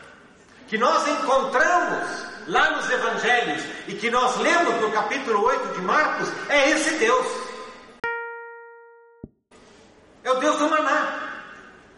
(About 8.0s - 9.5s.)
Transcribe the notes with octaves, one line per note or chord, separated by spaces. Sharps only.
A#4